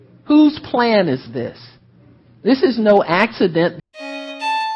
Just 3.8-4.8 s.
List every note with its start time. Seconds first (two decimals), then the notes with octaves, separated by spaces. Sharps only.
3.95 C#4 D#5
4.40 A5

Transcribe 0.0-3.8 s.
Whose plan is this? This is no accident.